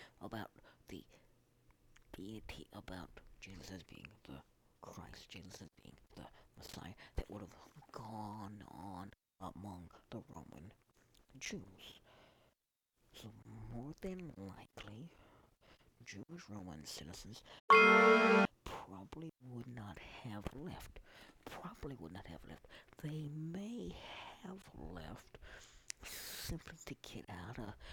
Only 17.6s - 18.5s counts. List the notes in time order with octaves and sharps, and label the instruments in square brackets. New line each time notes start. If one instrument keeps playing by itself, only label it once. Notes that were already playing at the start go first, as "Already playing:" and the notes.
[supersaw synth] G3 A3 A#3 [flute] A4 [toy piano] C#6 [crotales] F6 C7 D#7